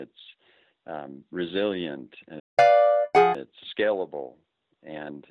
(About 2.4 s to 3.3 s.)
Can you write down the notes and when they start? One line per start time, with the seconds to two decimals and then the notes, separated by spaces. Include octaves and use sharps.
2.59 B4 D5 F5
3.15 F3 G#4 F#5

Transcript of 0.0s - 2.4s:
it's um, resilient and